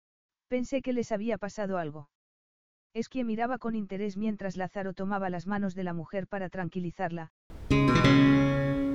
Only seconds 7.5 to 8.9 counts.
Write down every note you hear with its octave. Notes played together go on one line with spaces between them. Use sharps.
C#3 G#3
B2
E3
C#3 C#4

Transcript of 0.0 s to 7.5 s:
Pensé que les había pasado algo. Es que miraba con interés mientras Lázaro tomaba las manos de la mujer para tranquilizarla,